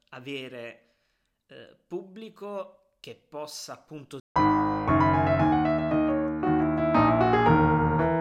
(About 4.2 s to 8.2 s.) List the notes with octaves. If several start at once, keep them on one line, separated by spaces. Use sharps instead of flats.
G#1 G#2 D#3 B5
F#1 F#2 D#3 C#6
B5
G#5
E5
D#2 D#3 G#5
F#5
E5
E5
D#2 D#3 D#5
C#5
D#2 D#3 F#4
E4
E4
A#1 A#2 D#4
E4
F#4
G#4
E1 D#2 D#3 A#4
E3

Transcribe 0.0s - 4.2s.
avere eh, pubblico che possa appunto